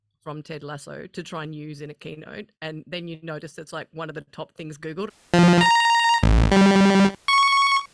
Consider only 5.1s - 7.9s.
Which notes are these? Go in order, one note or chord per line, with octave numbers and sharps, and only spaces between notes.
F3
A#5
A1
G3
C#6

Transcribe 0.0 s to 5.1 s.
from Ted Lasso to try and use in a keynote. And then you notice it's like one of the top things Googled.